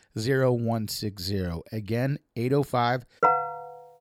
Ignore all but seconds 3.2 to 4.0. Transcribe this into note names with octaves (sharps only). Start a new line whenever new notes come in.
B4 F5 F#5 A#5